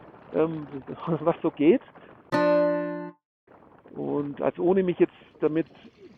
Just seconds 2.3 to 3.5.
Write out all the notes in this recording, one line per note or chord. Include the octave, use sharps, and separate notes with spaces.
F3 D4